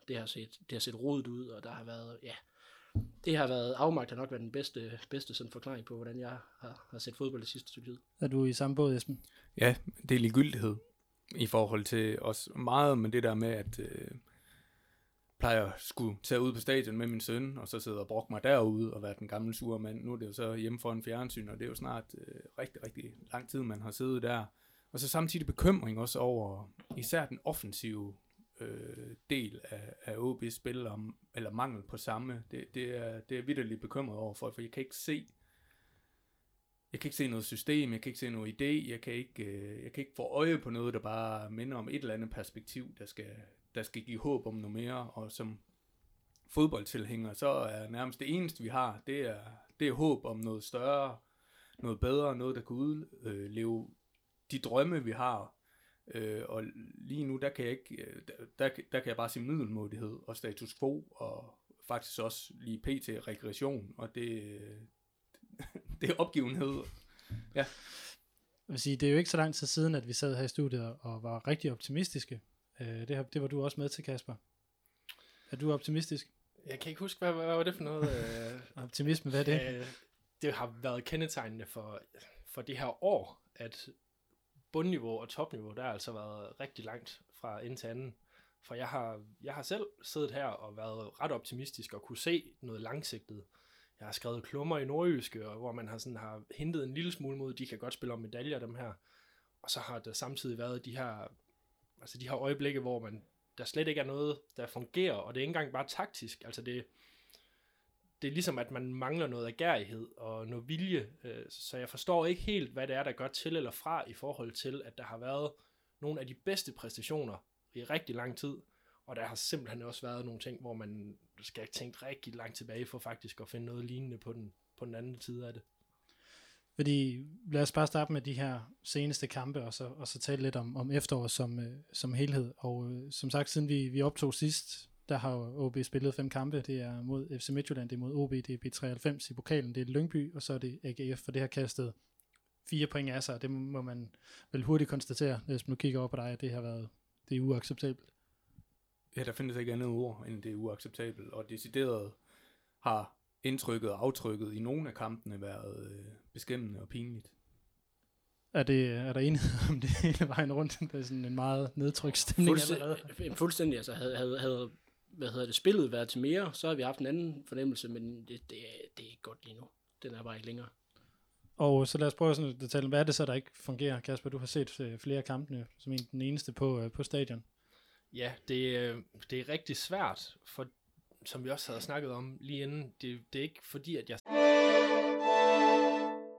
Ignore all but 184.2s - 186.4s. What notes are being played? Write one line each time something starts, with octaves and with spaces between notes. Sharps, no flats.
A3 D4 B4 D5
A3 D4 B4 E5 A5